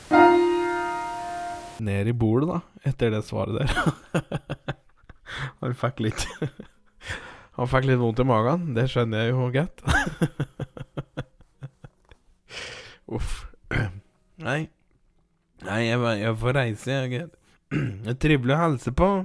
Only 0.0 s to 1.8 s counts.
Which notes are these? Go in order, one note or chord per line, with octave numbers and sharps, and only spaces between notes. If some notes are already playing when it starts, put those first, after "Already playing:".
D#4 F4 F5 A#5